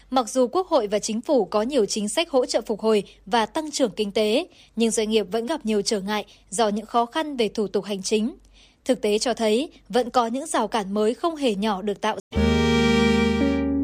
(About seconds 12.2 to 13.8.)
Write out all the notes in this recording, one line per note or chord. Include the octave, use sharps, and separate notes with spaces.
D#2 G#3 A#3 G4 A#4
C#4